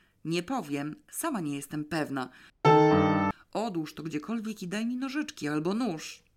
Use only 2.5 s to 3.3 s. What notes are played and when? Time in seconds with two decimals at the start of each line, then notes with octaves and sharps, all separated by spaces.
2.65 D#3 A4 A5
2.91 G2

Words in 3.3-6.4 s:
Odłóż to gdziekolwiek i daj mi nożyczki albo nóż.